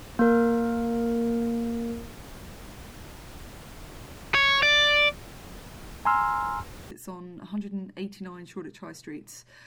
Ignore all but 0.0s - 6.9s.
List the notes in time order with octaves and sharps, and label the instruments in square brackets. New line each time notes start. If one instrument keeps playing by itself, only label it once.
[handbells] A#3 A#4
[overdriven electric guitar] C#5
D5
[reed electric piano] G#5 A#5 C6 E6 F6